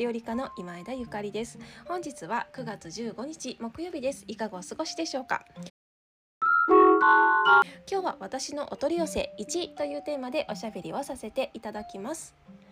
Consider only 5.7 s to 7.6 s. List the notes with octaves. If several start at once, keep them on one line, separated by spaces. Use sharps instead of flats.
E6 F6
E4 F#4 G#4 F#5 C#6
A5 C6 C#6 F#6
G4 G#5 A#5 C#6 F6 F#7